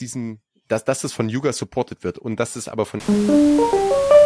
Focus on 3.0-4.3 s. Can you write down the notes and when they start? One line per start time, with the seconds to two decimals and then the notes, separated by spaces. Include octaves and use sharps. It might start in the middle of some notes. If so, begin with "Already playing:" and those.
3.08 G#3
3.29 D4
3.59 A#4
3.73 G4
3.91 C#5
4.11 D5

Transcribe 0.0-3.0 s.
diesem, dass, dass es von Yuga supported wird und dass es aber von